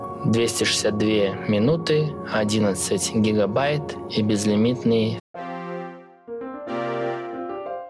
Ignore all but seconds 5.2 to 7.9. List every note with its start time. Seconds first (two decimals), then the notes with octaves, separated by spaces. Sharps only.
5.34 F3 C4 G4 C5 F5
6.28 A#3
6.41 C4
6.54 D4
6.67 C3 A#3 C4 F4 G4 A#4 D5
7.00 C4 F4
7.33 C4 F4
7.49 D4 G4
7.66 C5 F5